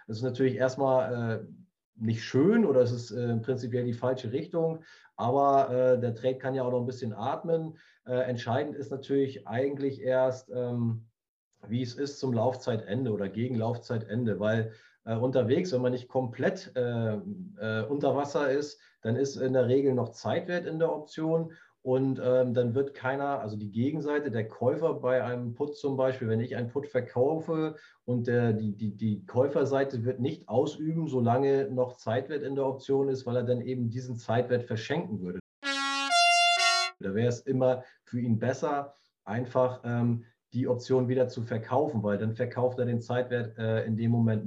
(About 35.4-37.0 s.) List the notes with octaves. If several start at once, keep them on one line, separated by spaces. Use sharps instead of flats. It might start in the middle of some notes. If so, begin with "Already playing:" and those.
C#4
F5
F#4 F5